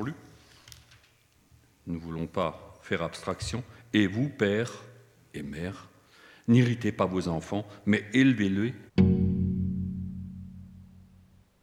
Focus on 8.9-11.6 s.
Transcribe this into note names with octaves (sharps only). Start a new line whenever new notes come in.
F1 F#2